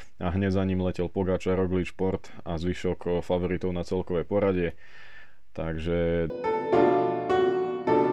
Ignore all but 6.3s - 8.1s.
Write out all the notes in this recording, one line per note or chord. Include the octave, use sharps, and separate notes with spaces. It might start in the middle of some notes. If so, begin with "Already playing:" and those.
Already playing: B4
A4
B2 A3 D4 F4
F#4
B2 A3 D4 A4